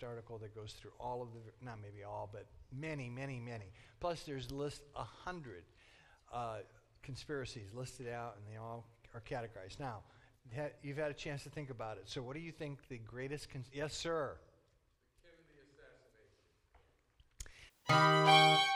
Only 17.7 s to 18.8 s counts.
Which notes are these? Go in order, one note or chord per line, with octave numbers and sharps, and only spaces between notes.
D#3 G4 B5
G5 C#6